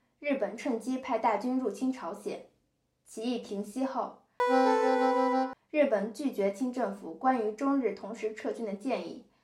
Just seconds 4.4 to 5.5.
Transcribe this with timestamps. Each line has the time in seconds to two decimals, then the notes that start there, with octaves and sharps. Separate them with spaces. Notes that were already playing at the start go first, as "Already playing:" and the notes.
Already playing: B4
4.49 C4
4.65 A4
4.82 C4
4.98 C4
5.14 C4
5.31 C4